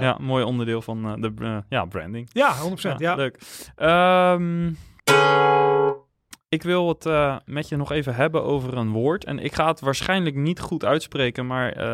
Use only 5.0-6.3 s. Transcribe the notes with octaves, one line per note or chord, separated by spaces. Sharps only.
D3 C#4 G#4 B4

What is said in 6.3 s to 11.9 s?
ik wil het uh, met je nog even hebben over een woord. En ik ga het waarschijnlijk niet goed uitspreken, maar